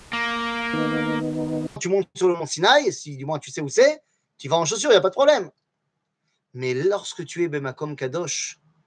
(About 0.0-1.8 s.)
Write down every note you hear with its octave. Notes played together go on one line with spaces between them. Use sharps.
A#3
D#3 B3 D#4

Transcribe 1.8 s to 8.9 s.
tu montes sur le mont Sinaï, si du moins tu sais où c'est, tu vas en chaussures, il n'y a pas de problème. Mais lorsque tu es Bemakom Kadosh,